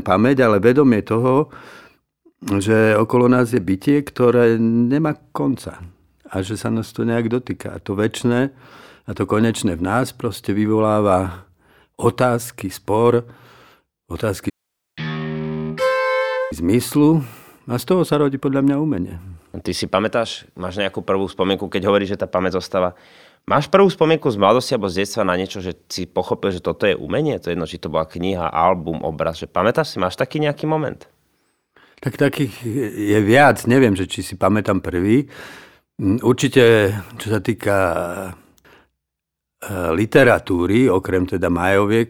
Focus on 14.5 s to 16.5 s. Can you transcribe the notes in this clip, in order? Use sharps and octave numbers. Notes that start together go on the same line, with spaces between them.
D#2
A4 C5